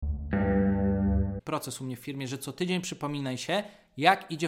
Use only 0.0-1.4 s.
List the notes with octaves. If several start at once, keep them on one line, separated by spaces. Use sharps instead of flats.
D2
G2